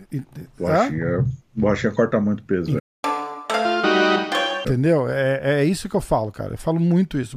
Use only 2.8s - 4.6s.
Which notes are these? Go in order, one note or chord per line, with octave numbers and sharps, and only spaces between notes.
D3
A3 F5
F4
G3 D#4 F#4
F4 C#5 G5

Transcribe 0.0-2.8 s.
e- borrachinha, borrachinha corta muito peso, velho.